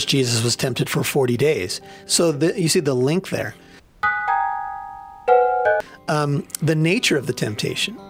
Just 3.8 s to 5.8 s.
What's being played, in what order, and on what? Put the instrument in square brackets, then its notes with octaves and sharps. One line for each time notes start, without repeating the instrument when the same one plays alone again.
[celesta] G#5 D#6 F#6 B6
G5 G#5 A#5 D#6 G#6
B4 C5 F#5 G#5 F6
A4 D#5 G#5 F#6 G6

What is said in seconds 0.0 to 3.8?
Jesus was tempted for 40 days. So the, you see the link there.